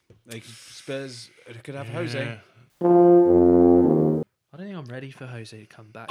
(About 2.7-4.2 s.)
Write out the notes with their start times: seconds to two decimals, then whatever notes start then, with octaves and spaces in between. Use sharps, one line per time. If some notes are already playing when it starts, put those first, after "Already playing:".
2.81 F3
3.26 F2
3.84 D#2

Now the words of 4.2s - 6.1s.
I don't think I'm ready for Jose to come back.